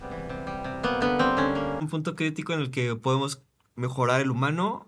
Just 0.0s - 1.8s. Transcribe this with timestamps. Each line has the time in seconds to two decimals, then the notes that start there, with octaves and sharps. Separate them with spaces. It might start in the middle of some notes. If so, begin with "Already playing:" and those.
Already playing: C3 G3 G#3 B3
0.11 E3
0.29 C3
0.47 G3
0.64 C3
0.83 A#3 B3
1.01 D3 B3
1.19 G3 C4
1.37 D3 C#4
1.55 A#3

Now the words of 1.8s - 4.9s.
un punto crítico en el que podemos mejorar el humano